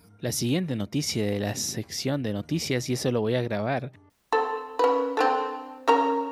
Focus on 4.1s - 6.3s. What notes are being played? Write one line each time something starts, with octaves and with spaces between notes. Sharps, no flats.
C4 A4
C#4 B4
C4 D4 A4
C#4 A#4 A#5